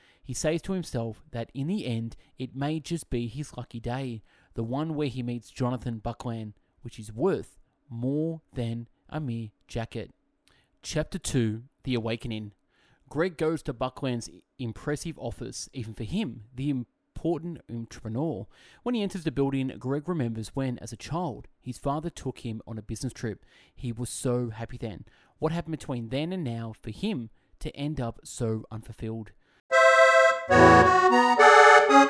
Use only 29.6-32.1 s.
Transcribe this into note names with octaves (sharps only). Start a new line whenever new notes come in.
C5 E5
E2 A2 B3 F#4 C#5
F#4
B3 A#5
G#4 A4 D5 F#5
C#4 G#4 D#6